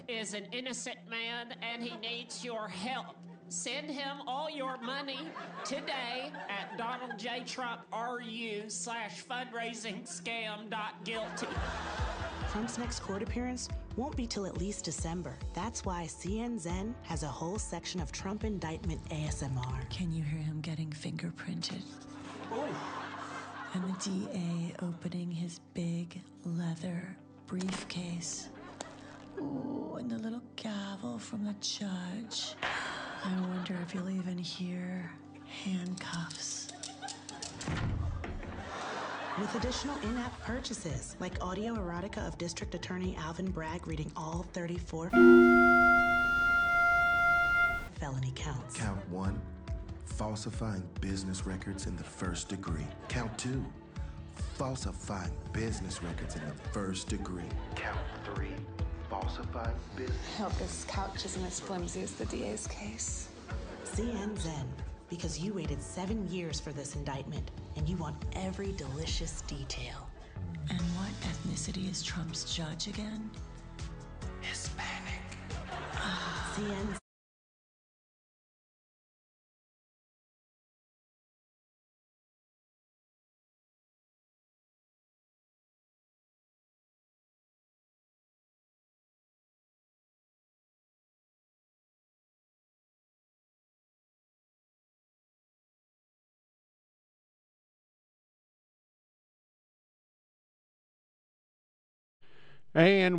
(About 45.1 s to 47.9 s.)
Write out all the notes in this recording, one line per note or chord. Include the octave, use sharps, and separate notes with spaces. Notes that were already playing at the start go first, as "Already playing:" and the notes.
B3 F4 F5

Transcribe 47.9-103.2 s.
felony counts. Count one, falsifying business records in the first degree. Count two, falsifying business records in the first degree. Count three, falsifying business. I Hope this couch isn't as flimsy as the DA's case. CN Zen, because you waited seven years for this indictment, and you want every delicious detail. And what ethnicity is Trump's judge again? Hispanic. CN And